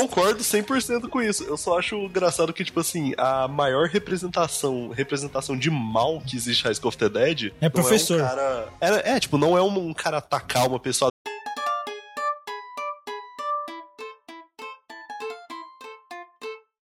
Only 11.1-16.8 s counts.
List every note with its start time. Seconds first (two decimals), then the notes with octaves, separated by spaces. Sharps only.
11.26 G#4 A5
11.46 G#5
11.56 D5 G#5
11.66 F5
11.87 G#4 G#5
12.17 D5
12.47 G#4 B5
12.77 D5
13.07 G#4 B5
13.39 D5
13.68 E4
13.99 A4 C5
14.28 E4
14.59 A4 C5
14.90 E4 A5
15.10 G#5
15.20 A4 C5
15.30 F5
15.50 E4 C6
15.81 A4 C5
16.11 F4
16.42 A4 C5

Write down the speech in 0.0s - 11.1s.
concordo 100% com isso. Eu só acho engraçado que, tipo assim, a maior representação representação de mal que existe em High School of the Dead É professor. Não é, um cara, é, é, tipo, não é um, um cara atacar uma pessoa